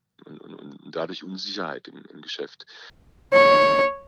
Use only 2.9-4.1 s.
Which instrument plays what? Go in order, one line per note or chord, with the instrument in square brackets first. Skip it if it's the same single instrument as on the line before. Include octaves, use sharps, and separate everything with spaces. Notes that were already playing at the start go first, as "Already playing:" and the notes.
[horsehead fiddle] C#5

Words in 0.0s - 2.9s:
Und, und, und dadurch Unsicherheit im, im Geschäft